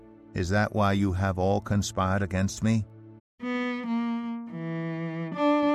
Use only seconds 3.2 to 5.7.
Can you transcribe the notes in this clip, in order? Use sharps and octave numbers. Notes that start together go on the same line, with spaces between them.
B3
A#3
E3
D4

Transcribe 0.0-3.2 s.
Is that why you have all conspired against me?